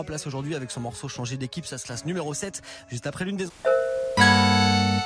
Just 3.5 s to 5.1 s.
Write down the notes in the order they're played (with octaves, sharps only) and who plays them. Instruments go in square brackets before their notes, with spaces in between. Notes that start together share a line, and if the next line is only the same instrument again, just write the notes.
[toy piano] A#4 C5 E5
[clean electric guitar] G2 A#3 [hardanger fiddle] A4 F#5 [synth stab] B5 G#6